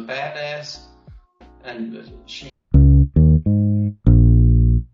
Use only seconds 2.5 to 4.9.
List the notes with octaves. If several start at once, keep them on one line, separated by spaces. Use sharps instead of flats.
C#2
D#2
G#2
A#1